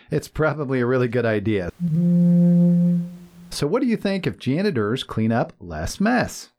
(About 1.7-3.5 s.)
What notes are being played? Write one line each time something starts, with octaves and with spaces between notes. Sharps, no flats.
F3
D#3
F3